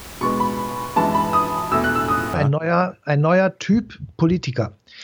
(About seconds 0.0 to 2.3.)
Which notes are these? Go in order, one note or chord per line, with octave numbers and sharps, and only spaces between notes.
B2 G#3 B3 C#6
B5
F#2 E3 G#3 B3 A5
B5
D#6
E2 B2 A3 E6
F#6
E6
D#6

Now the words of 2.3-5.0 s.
ein neuer, ein neuer Typ Politiker.